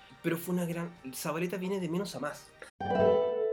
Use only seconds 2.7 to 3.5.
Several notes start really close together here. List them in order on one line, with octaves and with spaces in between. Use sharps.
G5 D5 B4 E5 A4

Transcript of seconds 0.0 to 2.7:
pero fue una gran... Zabaleta viene de menos a más.